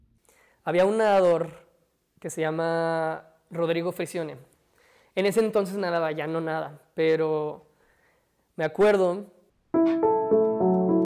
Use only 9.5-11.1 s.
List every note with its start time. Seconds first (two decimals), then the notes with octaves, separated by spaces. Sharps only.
9.74 E4
10.03 A4
10.31 A3
10.60 F#3
10.89 E4